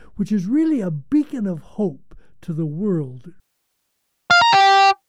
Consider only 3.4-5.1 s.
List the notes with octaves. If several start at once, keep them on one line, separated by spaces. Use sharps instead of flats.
F5
A#5
G4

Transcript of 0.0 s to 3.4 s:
which is really a beacon of hope to the world.